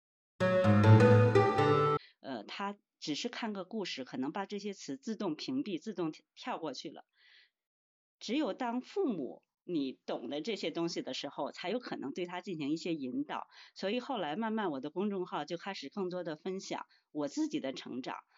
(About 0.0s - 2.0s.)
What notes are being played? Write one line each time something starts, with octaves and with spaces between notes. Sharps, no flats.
F#3
G#2
A2
B3
G4
D3